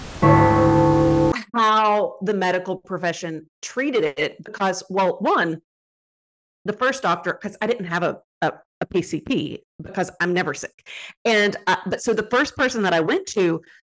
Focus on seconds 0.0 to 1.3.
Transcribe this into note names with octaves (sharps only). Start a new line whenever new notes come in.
G#1 D2 E4 E5 C#6 B6